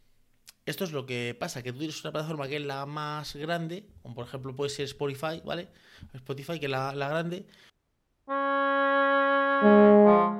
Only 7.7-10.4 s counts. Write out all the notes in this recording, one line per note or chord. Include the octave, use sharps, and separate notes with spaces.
C#4
G#3
F3